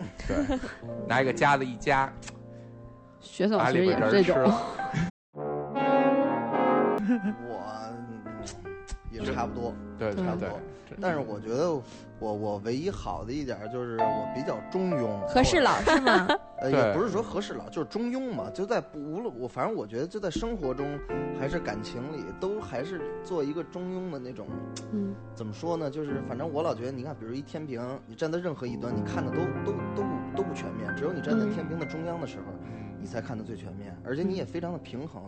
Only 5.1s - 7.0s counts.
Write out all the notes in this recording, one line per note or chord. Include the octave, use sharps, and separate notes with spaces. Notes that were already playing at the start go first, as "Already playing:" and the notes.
D2
D#2 C4 C#4
A#2
D3 F#3 A#3 C4 D#4 G#4